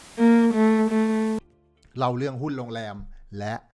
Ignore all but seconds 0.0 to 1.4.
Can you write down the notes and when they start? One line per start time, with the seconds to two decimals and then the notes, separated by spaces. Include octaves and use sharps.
0.19 A#3
0.54 A3
0.90 A3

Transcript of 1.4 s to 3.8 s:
เราเรื่องหุ้นโรงแรมและ